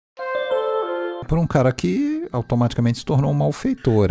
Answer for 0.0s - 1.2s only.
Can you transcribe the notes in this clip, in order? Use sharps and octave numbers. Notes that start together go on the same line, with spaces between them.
C5 F5
D5
A4 C5
F4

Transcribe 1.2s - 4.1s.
por um cara que automaticamente se tornou um malfeitor.